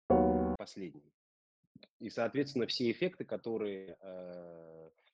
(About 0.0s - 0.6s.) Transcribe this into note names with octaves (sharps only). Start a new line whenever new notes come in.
D#2 D#3 F#3 B3 C#5